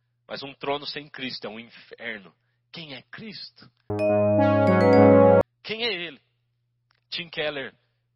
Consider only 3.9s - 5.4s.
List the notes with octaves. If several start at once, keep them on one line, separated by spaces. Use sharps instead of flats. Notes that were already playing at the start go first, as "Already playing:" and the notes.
Already playing: G#2
D#5
G#2
C#4
F#3 C#5
B4
G#2 C#5